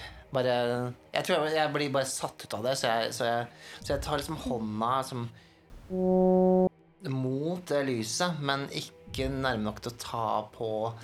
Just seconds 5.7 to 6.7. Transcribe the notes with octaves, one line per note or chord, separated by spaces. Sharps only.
F#3